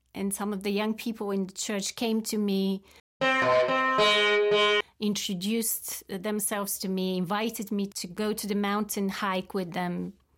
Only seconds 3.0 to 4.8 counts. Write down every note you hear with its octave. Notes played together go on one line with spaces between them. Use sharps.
C4
B2
C4
G#3
G#3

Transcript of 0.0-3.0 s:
And some of the young people in the church came to me,